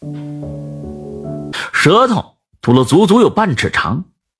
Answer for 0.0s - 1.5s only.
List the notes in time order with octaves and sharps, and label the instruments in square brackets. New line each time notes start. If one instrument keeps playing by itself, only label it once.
[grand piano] D3 D5
D2 C#5
D2 F#4
G#4
D3 E5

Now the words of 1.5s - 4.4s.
舌头吐了足足有半尺长。